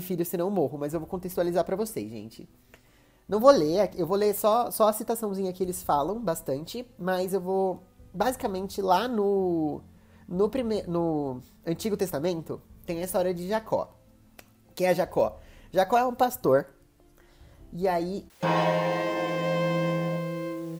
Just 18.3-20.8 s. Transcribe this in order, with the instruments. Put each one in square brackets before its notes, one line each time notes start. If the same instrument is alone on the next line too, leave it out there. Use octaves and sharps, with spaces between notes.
[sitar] F2 G#2 [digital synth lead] E3 [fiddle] C5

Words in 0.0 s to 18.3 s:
filho senão morro, mas eu vou contextualizar para vocês, gente. Não vou ler, eu vou ler só, só a citaçãozinha que eles falam bastante, mas eu vou basicamente lá no no no Antigo Testamento tem a história de Jacó. Quem é Jacó? Jacó é um pastor. E aí